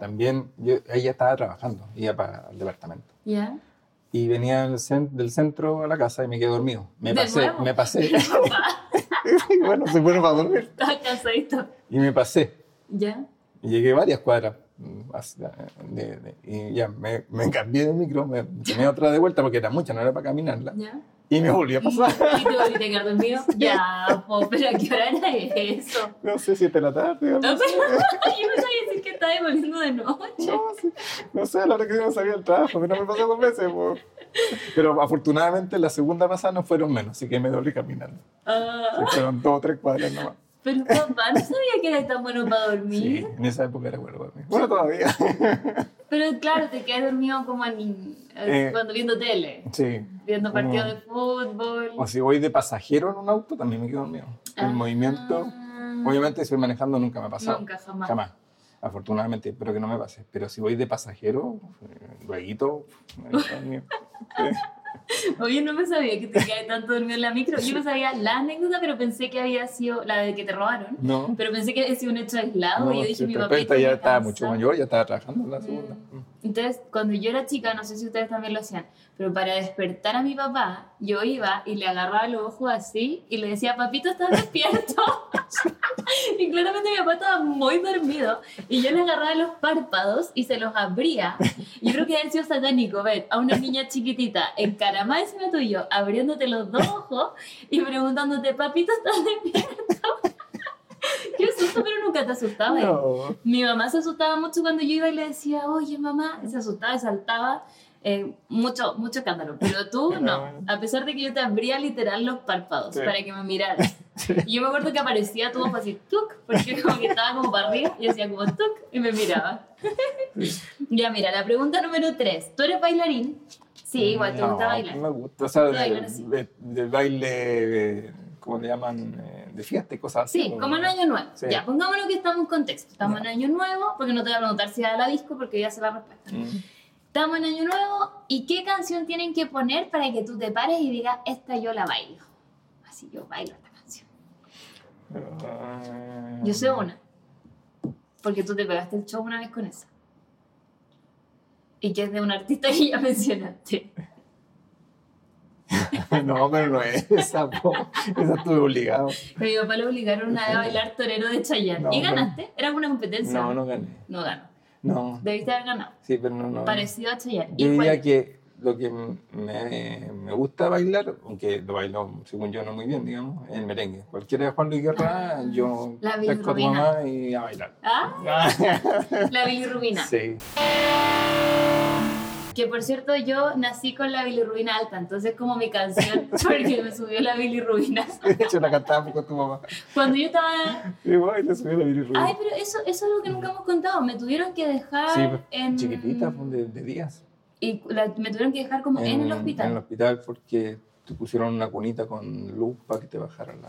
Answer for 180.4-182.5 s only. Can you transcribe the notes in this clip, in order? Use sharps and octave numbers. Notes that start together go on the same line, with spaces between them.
A2 D4